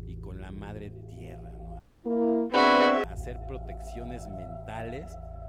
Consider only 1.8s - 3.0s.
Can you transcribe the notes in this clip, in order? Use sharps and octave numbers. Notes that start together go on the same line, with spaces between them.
A#3 E4
B3 C4 D4 F#4 G#4 B4 D5 E5